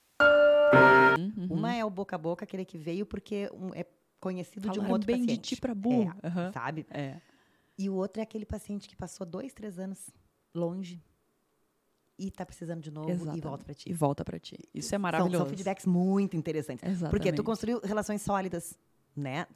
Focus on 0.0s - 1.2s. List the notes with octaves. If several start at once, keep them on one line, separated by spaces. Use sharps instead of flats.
D4 F6
C3 A#4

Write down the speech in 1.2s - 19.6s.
Uhum. Uma é o boca a boca, aquele que veio porque um, é conhecido Falaram de um outro bem paciente. de ti para burro. É, uhum. Sabe? É. E o outro é aquele paciente que passou dois, três anos longe e está precisando de novo Exatamente. e volta para ti. E volta para ti. Isso é maravilhoso. São, são feedbacks muito interessantes. Exatamente. Porque tu construiu relações sólidas né?